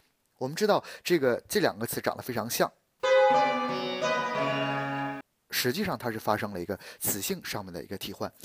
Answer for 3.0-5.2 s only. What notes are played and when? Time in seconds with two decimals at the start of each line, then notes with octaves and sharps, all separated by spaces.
3.03 G#4 B4 C5
3.30 B3 D5
3.69 F#3
4.02 A#3 B4 D#5
4.35 C#3 G#3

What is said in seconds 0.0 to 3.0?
我们知道这个这两个词长得非常像，